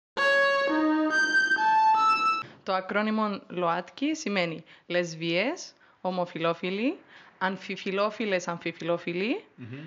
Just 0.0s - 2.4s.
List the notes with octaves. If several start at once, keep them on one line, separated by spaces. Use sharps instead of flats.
C#5
D#4
G6
A5
E6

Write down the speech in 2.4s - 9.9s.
το ακρόνιμο ΛΟΑΤΚΙ σημαίνει λεσβίες, ομοφιλόφιλοι, αμφιφιλόφιλες, αμφιφιλόφιλοι,